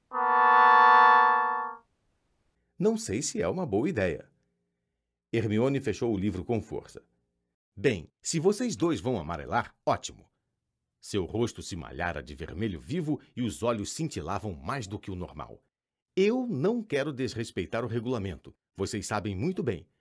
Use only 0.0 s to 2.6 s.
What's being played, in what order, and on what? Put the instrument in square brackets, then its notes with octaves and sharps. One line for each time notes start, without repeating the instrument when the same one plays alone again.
[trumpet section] A#3 B3 A5 C#6